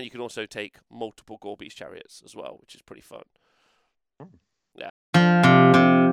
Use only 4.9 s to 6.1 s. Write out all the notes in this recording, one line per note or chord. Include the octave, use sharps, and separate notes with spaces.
F3
C3
C3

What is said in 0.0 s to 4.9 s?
you can also take multiple Gorebeast chariots as well, which is pretty fun. Yeah.